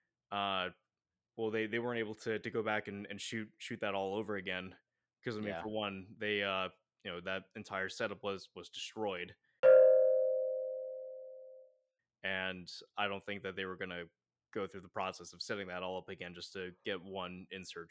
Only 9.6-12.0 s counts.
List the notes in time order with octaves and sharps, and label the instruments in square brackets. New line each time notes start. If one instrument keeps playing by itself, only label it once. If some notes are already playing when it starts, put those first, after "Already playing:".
[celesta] C5 D5 D#5